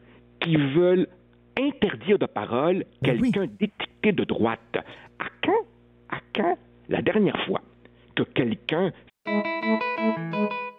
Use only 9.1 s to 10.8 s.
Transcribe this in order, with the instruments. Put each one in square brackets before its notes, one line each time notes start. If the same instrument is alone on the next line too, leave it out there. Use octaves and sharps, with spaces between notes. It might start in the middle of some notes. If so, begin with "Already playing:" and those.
[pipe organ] G#3 [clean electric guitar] E4
[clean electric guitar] E4
[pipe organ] A3 [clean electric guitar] E4
[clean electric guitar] B4
[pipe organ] A3 [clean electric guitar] E4
[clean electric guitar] E3
[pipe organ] G#3 [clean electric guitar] B4
[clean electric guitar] B4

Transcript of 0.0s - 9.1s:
qui veulent interdire de parole quelqu'un d'étiqueté de droite. À quand, à quand la dernière fois que quelqu'un